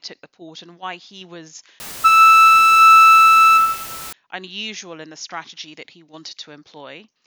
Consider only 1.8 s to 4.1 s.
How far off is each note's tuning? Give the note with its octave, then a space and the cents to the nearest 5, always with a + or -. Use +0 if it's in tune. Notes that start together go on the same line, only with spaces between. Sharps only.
E6 +0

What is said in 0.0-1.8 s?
took the port and why he was